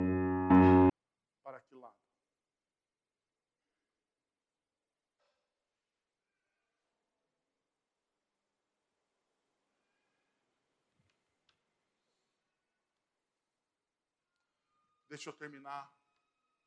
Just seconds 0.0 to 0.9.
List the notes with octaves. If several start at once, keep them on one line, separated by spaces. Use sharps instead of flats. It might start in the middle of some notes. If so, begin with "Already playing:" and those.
Already playing: F#2
F#2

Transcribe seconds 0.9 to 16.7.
para que lado? Deixa eu terminar